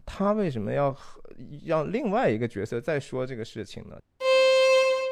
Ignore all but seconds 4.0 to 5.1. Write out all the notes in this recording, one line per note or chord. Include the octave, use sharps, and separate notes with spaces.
C5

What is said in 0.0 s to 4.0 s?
他为什么要让另外一个角色再说这个事情呢？